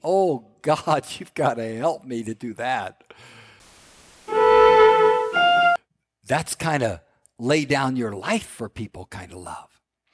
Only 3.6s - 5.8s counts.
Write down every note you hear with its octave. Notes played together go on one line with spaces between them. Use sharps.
A4 B4
F5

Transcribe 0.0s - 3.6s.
Oh God, you've got to help me to do that.